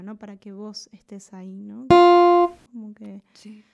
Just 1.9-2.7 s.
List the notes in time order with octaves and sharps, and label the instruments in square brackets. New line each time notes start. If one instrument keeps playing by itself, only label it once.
[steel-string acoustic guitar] F4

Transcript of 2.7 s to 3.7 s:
Como que